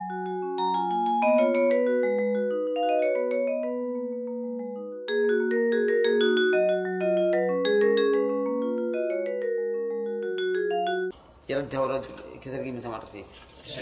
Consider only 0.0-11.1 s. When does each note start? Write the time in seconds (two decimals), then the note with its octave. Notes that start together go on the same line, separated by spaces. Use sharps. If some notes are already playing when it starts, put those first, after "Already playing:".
Already playing: F#3 G#5
0.10 F#4
0.26 F#4
0.42 C#4
0.58 F#3 A#5
0.74 F4 G#5
0.90 A#3 G#5
1.06 A#3 G#5
1.22 B3 D#5
1.38 F4 C#5
1.55 B3 C#5
1.70 B3 B4
1.87 F#4
2.03 G#3
2.19 G#3
2.35 F#4
2.51 D#4
2.67 D#4
2.76 F5
2.83 F#4
2.89 D#5
2.99 F#4 C#5
3.15 B3 B4
3.31 B3 C#5
3.47 B3 D#5
3.63 B3 B4
3.79 A#3
3.95 A#3
4.12 A#3
4.27 A#3
4.43 G#3
4.59 G#3
4.76 D#4
4.92 F#4
5.08 A#3 G#4
5.24 A#3 F#4
5.40 A#3
5.51 A#4
5.56 A#3
5.72 F#4 G#4
5.88 F#4 A#4
6.05 A#3 G#4
6.21 D#4 F#4
6.37 F#4
6.53 F#3 D#5
6.69 F#4
6.85 F#3
7.01 F4 D#5
7.17 F4
7.33 F#3 B4
7.49 C#4
7.65 G#3 G#4
7.81 C#4 A#4
7.97 C#4 G#4
8.14 G#3 B4
8.29 C#4
8.46 A#3
8.62 F4
8.78 F4
8.93 F#4 D#5
9.10 G#3 C#5
9.26 F#4 B4
9.42 F#4 A#4
9.58 G#3
9.74 C#4
9.91 G#3
10.06 F#4
10.23 F#3 F#4
10.38 F#3 F#4
10.54 F4 G#4
10.71 F#3 F5
10.87 F#4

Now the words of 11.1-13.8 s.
يردها ورد كثر قيمتها مرتين